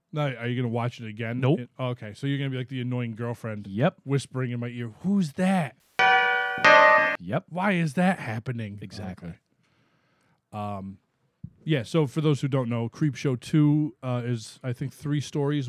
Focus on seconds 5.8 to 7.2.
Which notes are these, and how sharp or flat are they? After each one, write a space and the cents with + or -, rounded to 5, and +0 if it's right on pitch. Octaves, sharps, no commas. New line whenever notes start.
B4 -30 D5 -25 F#5 +45
D4 +0 C5 +40 D#5 +0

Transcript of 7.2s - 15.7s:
Yep. Why is that happening?" Exactly. Okay. Um, yeah. So for those who don't know, Creepshow Two uh, is I think three stories.